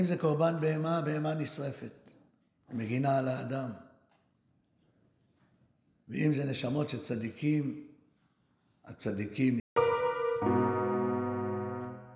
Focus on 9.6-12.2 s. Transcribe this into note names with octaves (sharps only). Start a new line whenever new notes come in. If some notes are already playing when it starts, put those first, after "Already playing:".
A#4 B4 D6
G#2 B2